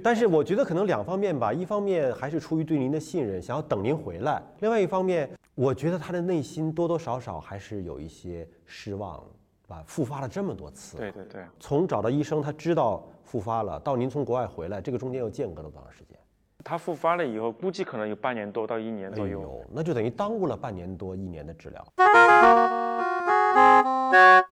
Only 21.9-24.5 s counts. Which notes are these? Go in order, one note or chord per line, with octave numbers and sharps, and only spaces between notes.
F#4
G#4
F4 A#4
G#4
A#3 F#4
F#4
A#3
F4
F#4 G#4
C4 G#4
C4
F#4 C#5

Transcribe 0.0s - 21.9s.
但是我觉得可能两方面吧，一方面还是出于对您的信任，想要等您回来；另外一方面，我觉得他的内心多多少少还是有一些失望，吧？复发了这么多次，对对对。从找到医生，他知道复发了，到您从国外回来，这个中间又间隔了多长时间？他复发了以后，估计可能有半年多到一年左右，那就等于耽误了半年多一年的治疗。